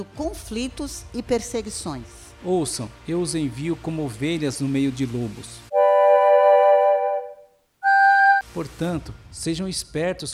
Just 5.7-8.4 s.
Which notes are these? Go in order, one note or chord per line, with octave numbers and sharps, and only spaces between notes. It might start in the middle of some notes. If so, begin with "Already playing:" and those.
B4 D5 G5
G5 F#6 G6